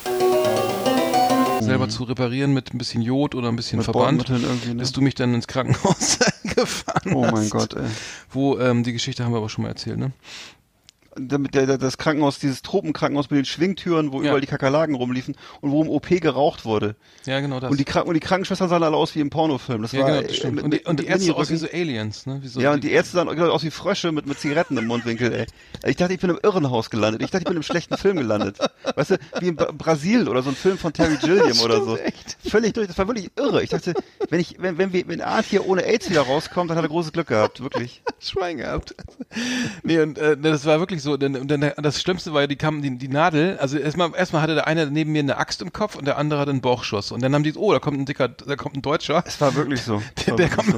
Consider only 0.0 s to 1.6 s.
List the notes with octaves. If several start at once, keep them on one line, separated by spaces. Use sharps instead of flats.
B2
F#4
D#4
A2
G4
G3
C4
E4
F#5
C4
G4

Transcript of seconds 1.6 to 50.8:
selber zu reparieren mit ein bisschen Jod oder ein bisschen mit Verband ne? bis du mich dann ins Krankenhaus gefahren Oh mein Gott, ey. Wo, ähm, die Geschichte haben wir aber schon mal erzählt, ne? Damit der, das Krankenhaus, dieses Tropenkrankenhaus mit den Schwingtüren, wo ja. überall die Kakerlaken rumliefen und wo im OP geraucht wurde. Ja, genau das. Und die, und die Krankenschwestern sahen alle aus wie im Pornofilm. Das ja, war, genau, das stimmt. Mit, und die, und die Ärzte aus wie so Aliens, ne? So ja, und die Ärzte sahen genau aus wie Frösche mit, mit Zigaretten im Mundwinkel, ey. Ich dachte, ich bin im Irrenhaus gelandet. Ich dachte, ich bin im schlechten Film gelandet. Weißt du, wie in Brasil oder so ein Film von Terry Gilliam oder so. Echt. Völlig durch, das war wirklich irre. Ich dachte, wenn ich, wenn, wenn wir, wenn Art hier ohne AIDS wieder rauskommt, dann hat er großes Glück gehabt, wirklich. Schwein gehabt. Nee, und äh, das war wirklich so, denn, denn das Schlimmste war ja, die kamen, die, die Nadel, also erstmal, erstmal hatte der eine neben mir eine Axt im Kopf und der andere hatte einen Bauchschuss. Und dann haben die, oh, da kommt ein dicker, da kommt ein Deutscher. Es war wirklich so. Der, der, kommt, so.